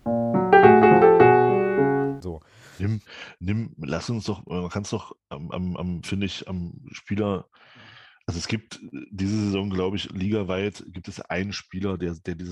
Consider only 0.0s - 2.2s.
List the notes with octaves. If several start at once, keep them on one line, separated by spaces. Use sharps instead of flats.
A#2
F#3
G4
A2 F#4 G#4
F#4 G#4
F3
G4 A4
B2 F#4 G#4
G3
C#3